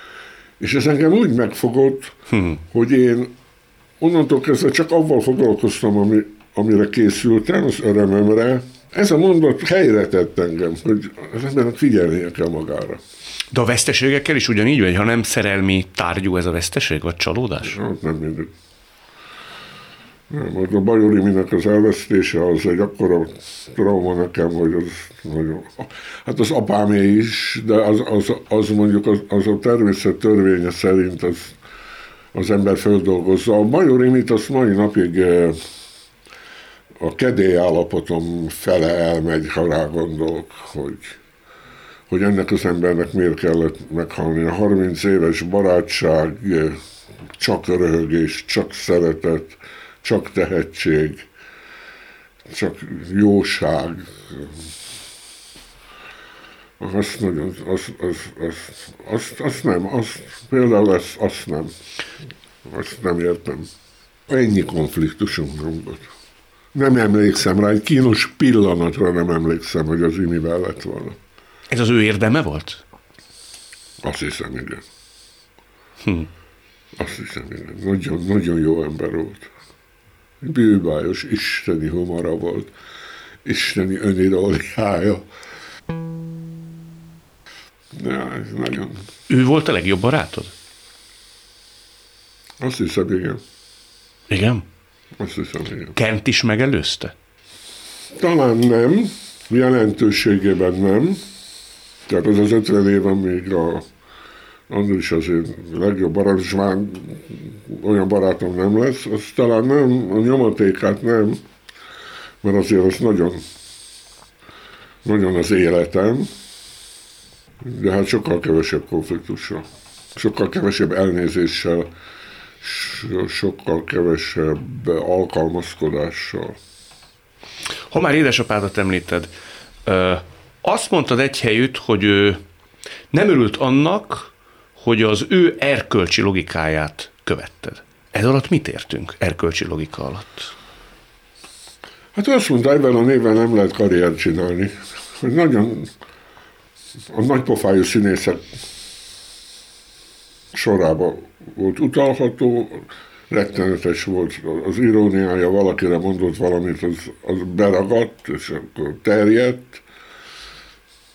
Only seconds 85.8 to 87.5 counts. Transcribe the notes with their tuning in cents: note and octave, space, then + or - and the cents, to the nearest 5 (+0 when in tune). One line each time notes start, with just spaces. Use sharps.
E3 -10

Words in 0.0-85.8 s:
És ez engem úgy megfogott, hm. hogy én onnantól kezdve csak avval foglalkoztam, ami, amire készültem, az örömömre. Ez a mondat helyre tett engem, hogy az embernek figyelnie kell magára. De a veszteségekkel is ugyanígy, vagy ha nem szerelmi tárgyú ez a veszteség, vagy csalódás? Hát nem mindig. Nem, az a Bajoriminek az elvesztése az egy akkora trauma nekem, hogy az nagyon... Hát az apámé is, de az, az, az mondjuk az, az a természet törvénye szerint az, az ember földolgozza. A Bajorimit azt mai napig eh, a kedély állapotom fele elmegy, ha rá gondolok, hogy, hogy ennek az embernek miért kellett meghalni. A 30 éves barátság, csak röhögés, csak szeretet, csak tehetség, csak jóság. Azt nagyon, az, az, az, az, az nem, az, például ezt, azt nem, azt nem értem. Ennyi konfliktusunk nem volt. Nem emlékszem rá, egy kínos pillanatra nem emlékszem, hogy az imivel lett volna. Ez az ő érdeme volt? Azt hiszem, igen. Hm. Azt hiszem, igen. Nagyon, nagyon jó ember volt bűbájos isteni humora volt, isteni öniróliája.